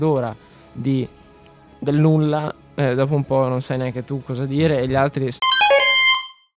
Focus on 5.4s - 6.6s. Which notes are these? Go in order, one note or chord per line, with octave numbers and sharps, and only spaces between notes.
C6
G6
G#5
C#5
C6